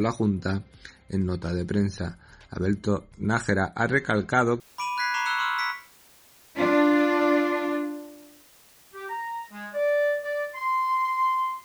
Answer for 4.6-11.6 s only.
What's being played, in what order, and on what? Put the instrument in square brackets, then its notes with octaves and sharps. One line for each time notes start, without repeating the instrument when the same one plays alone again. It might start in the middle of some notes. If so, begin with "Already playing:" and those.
[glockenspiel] B5 D6 D7 D#7 F#7
B5 F#6 G#6 B6 C7
A#5 B5 C#6 D6 C7 F7
C#6 E6 F#6 C#7 E7 G7
C6 D6 E6 F6
E6 B6 C#7 D7
[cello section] D4 F4
[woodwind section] G4
A#5
G#3
D5
D5
C6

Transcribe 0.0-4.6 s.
la Junta en nota de prensa. Abelto Nájera ha recalcado